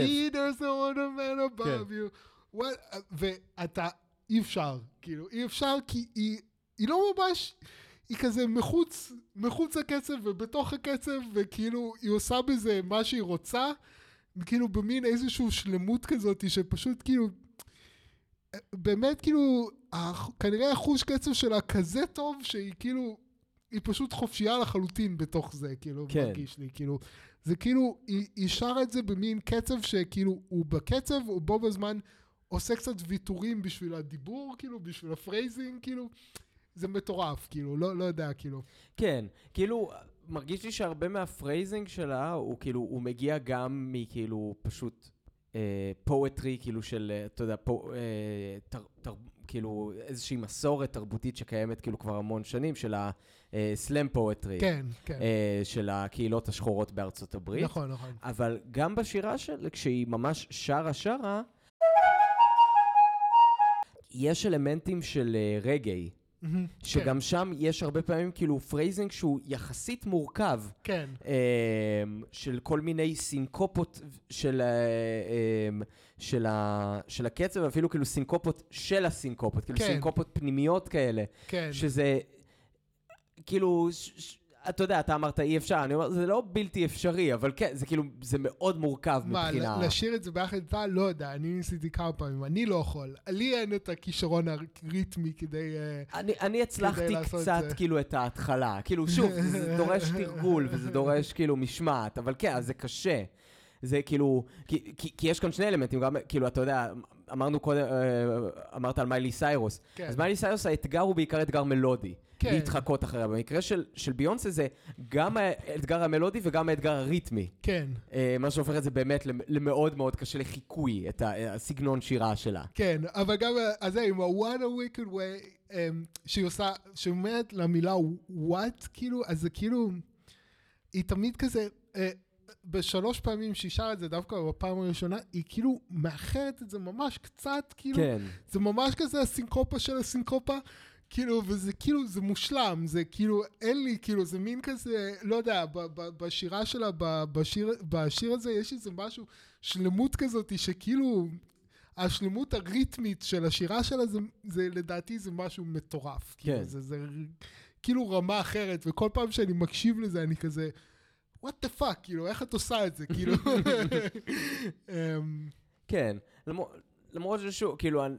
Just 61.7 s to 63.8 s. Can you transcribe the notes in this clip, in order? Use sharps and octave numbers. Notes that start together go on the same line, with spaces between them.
E5
G#5
F#5
G#5
A#5
A#5
G#5
G#5
A#5
G#5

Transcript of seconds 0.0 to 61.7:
see there's no other man above כן. you. What- ואתה, אי אפשר, כאילו, אי אפשר כי היא, היא לא ממש, היא כזה מחוץ, מחוץ לקצב ובתוך הקצב, וכאילו, היא עושה בזה מה שהיא רוצה, כאילו במין איזושהי שלמות כזאת, שפשוט כאילו, באמת כאילו, כנראה החוש קצב שלה כזה טוב, שהיא כאילו, היא פשוט חופשייה לחלוטין בתוך זה, כאילו, כן. מרגיש לי, כאילו, זה כאילו, היא, היא שרה את זה במין קצב שכאילו, הוא בקצב, הוא בו בזמן עושה קצת ויתורים בשביל הדיבור, כאילו, בשביל ה phrasing, כאילו, זה מטורף, כאילו, לא, לא יודע, כאילו. כן, כאילו, מרגיש לי שהרבה מהפרייזינג שלה, הוא כאילו, הוא מגיע גם מכאילו פשוט poetry, כאילו של, אה, אתה יודע, פה, אה, תר, תר, כאילו איזושהי מסורת תרבותית שקיימת כאילו כבר המון שנים, של ה slam poetry. כן, כן, אה, של הקהילות השחורות בארצות הברית. נכון, נכון. אבל גם בשירה של, כשהיא ממש שרה שרה,